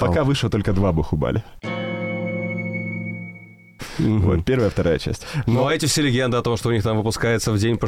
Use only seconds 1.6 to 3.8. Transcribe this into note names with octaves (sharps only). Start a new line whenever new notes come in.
A2 D#3 F3 F#3 C4 C#7